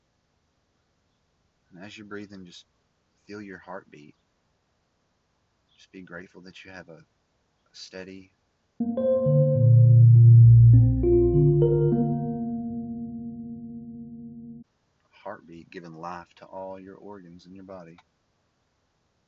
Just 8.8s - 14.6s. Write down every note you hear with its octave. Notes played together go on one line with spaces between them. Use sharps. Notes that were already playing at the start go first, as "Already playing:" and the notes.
Already playing: A#3
C5
D3
A#2
A#2
A#2
A#1
C4
F4
D3
A#4
A#3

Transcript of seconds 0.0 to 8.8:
And as you're breathing, just feel your heartbeat. Just be grateful that you have a, a steady